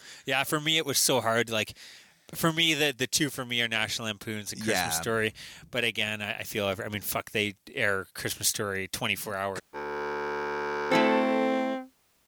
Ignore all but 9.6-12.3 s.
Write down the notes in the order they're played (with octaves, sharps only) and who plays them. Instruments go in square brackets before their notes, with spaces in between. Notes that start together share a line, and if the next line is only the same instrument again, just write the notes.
[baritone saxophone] D2
[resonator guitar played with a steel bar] A3 E4 A4 [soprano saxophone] C4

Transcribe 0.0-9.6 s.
Yeah, for me it was so hard. Like, for me, the the two for me are National Lampoon's and Christmas Yeah. Story. But again, I, I feel, every, I mean, fuck, they air Christmas Story 24 hours